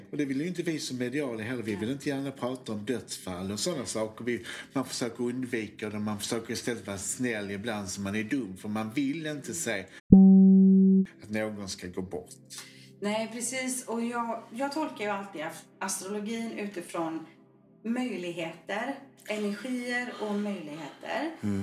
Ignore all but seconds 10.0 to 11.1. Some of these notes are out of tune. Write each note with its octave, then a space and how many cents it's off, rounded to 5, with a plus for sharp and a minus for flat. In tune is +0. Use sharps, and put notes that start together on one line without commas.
G3 -40